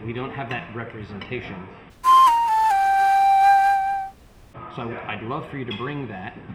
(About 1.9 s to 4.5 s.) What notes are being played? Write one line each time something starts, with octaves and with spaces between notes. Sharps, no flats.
C6
A#5
A5
G5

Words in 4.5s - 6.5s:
So I'd love for you to bring that